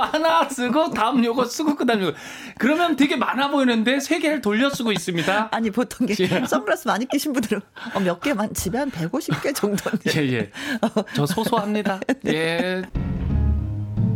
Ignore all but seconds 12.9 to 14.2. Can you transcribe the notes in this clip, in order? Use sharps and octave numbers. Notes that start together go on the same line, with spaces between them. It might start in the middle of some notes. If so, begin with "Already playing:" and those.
E1 C2 F2 C#3
D#1 A#1 A2 C3
D2 A2 C#3 G#3
G#2
A2 C3 F#3 A3